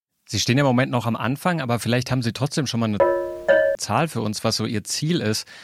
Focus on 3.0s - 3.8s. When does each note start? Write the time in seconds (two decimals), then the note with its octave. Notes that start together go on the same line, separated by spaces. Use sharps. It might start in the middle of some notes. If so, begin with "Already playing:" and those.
Already playing: F4 A#4 C#5 D#5
3.48 C#5 D#5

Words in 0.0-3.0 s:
Sie stehen im Moment noch am Anfang, aber vielleicht haben Sie trotzdem schon mal eine